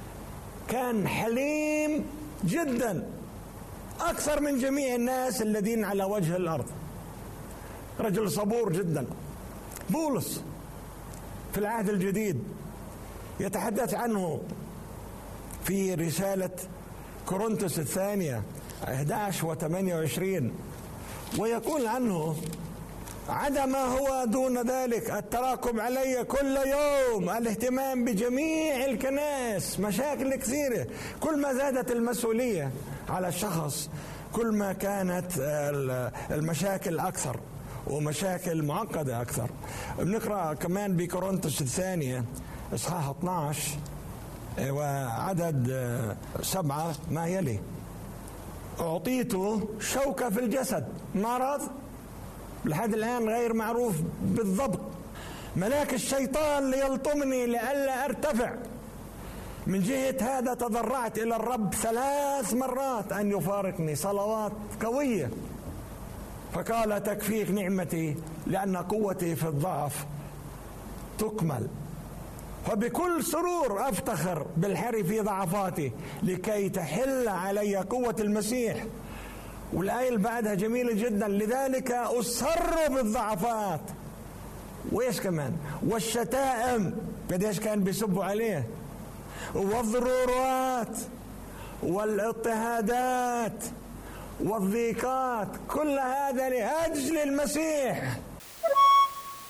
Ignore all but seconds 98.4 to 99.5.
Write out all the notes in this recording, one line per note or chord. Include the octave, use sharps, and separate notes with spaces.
E5
C#5
C#6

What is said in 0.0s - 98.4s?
كان حليم جدا. أكثر من جميع الناس الذين على وجه الأرض. رجل صبور جدا. بولس في العهد الجديد يتحدث عنه في رسالة كورنثوس الثانية 11 و 28 ويقول عنه عدا ما هو دون ذلك. التراكم علي كل يوم. الاهتمام بجميع الكنائس مشاكل كثيرة. كل ما زادت المسؤولية على الشخص كل ما كانت المشاكل أكثر ومشاكل معقدة أكثر. بنقرأ كمان بكورنثوس الثانية إصحاح 12 وعدد سبعة ما يلي. أعطيت شوكة في الجسد. مرض لحد الآن غير معروف بالضبط. ملاك الشيطان ليلطمني لئلا أرتفع. من جهة هذا تضرعت إلى الرب ثلاث مرات أن يفارقني صلوات قوية. فقال تكفيك نعمتي لأن قوتي في الضعف تكمل. فبكل سرور أفتخر بالحر في ضعفاتي لكي تحل علي قوة المسيح. والآية اللي بعدها جميلة جدا لذلك أسر بالضعفات. وإيش كمان؟ والشتائم. قديش كان بيسبوا عليه؟ والضرورات والاضطهادات والضيقات. كل هذا لأجل المسيح.